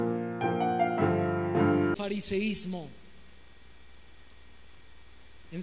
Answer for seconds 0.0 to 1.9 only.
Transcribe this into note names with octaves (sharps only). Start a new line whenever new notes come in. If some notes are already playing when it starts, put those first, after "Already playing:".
Already playing: A#2 F3 A#3
A#2 F3 A#3 G5
F#5
F5
G2 D3 F3 E5
G2 D3 F3